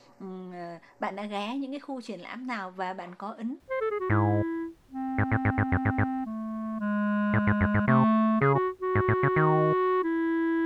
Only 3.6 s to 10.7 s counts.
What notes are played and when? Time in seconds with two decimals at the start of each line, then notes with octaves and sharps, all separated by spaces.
3.70 C5
3.81 A4
3.91 G#4
4.00 F#4
4.10 G#2 E4
4.91 C4
5.18 G#2
5.32 A2
5.45 G#2
5.58 G#2
5.72 F#2
5.85 G#2
5.98 G#2
6.26 A3
6.80 G#3
7.34 A2
7.47 G#2
7.61 F#2
7.74 G#2
7.88 C3 A3
8.41 C#3 G#4
8.55 F#4
8.81 F#4
8.95 G#2
9.08 A2
9.23 C#3
9.36 D#3
10.04 E4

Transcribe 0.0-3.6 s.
ừ, ờ, bạn đã ghé những cái khu triển lãm nào và bạn có ấn